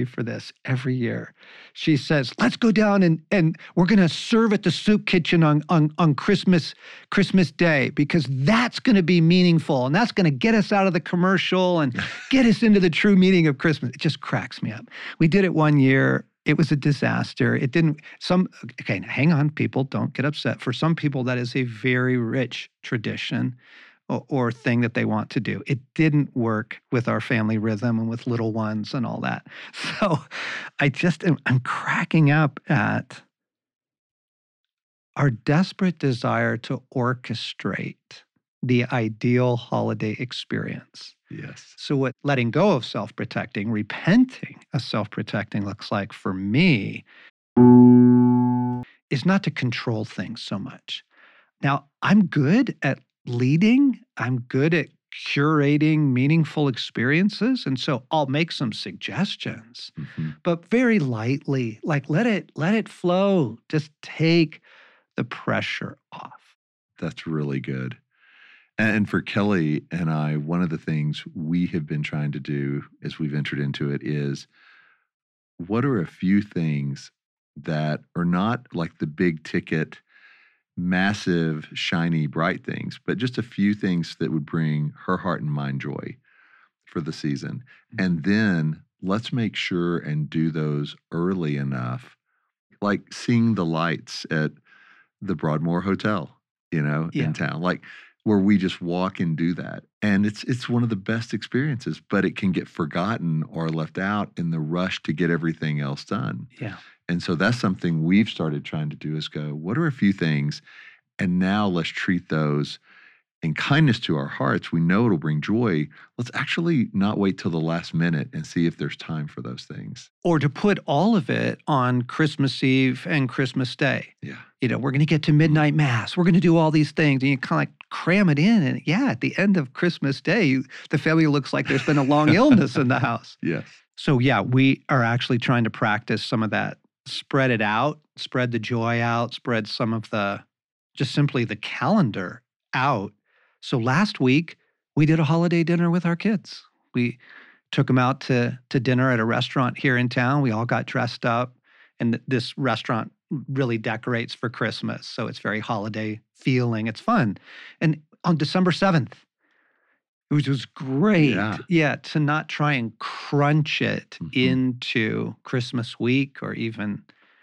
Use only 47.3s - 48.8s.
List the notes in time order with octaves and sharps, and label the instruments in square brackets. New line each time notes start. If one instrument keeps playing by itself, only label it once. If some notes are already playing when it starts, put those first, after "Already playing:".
[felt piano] B2